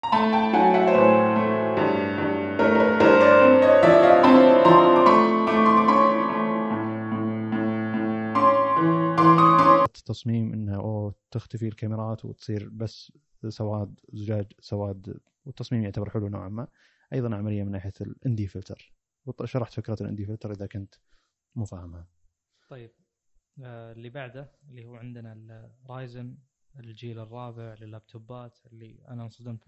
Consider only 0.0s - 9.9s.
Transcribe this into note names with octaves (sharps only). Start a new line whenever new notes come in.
A#5
A3 A5 B5
G5 A5
F#3 F#5 G#5
E5 F#5
C5
A2 B4 C#5
A3
G2
G2
A3 A#4
A#4
B4
G2 A#4 C5
C5 D5
C4
C#5 D#5
F3 D5 E5
D#5 F5
C4 A5 B5
F3 A#5 C6
D6
A3 B5 C#6
A3 D6
C#6
C6 D6
D6
C#4 B5 C#6
A3
A2
A2
A2
A2
C#4 C6 D6
E3
E3 C6 D6
C#6 D#6
C#4 C6 D6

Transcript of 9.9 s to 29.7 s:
تصميم انه أوه تختفي الكاميرات وتصير بس سواد زجاج سواد والتصميم يعتبر حلو نوعا ما. أيضا عملية من ناحية ال ND filter. شرحت فكرة ال ND filter إذا كنت مو فاهمها. طيب آه، اللي بعده اللي هو عندنا ال Ryzen الجيل الرابع لل لابتوبات اللي أنا انصدمت